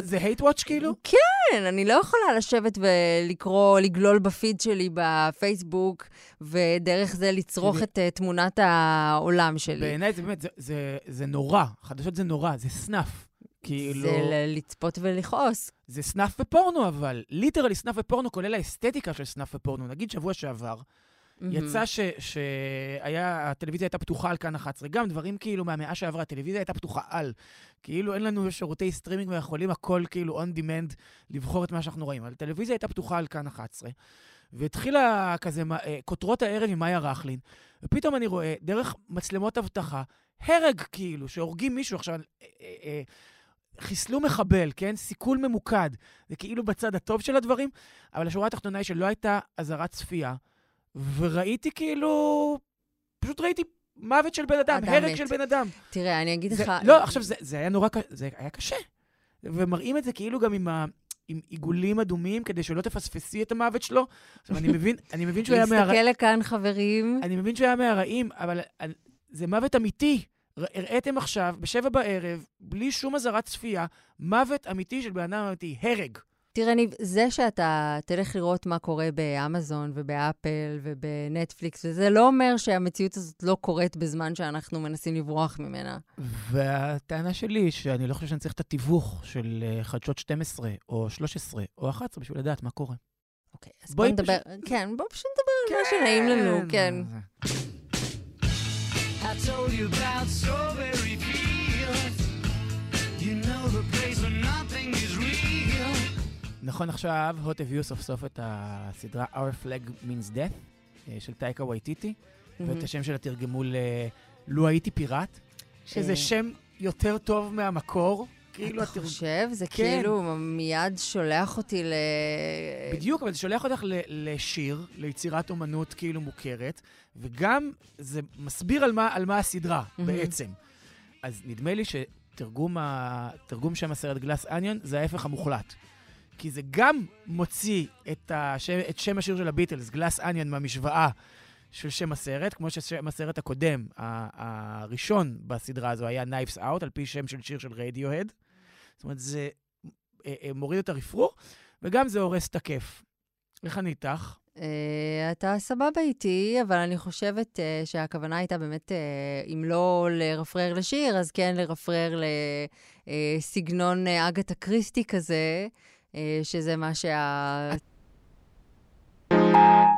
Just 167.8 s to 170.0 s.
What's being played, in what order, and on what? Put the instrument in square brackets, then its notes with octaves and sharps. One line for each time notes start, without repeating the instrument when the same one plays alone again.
[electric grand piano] F3 G#3 D#4
[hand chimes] G#5 A#5